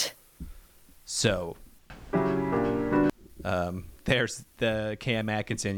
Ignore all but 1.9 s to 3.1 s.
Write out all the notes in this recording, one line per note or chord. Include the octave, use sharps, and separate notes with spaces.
C#3 F#3 C#4 E4 G4
A#2 A#3 D4 G4
D3 G3 B3 D4 F#4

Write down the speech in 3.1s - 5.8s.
um, there's the Cam Atkinson.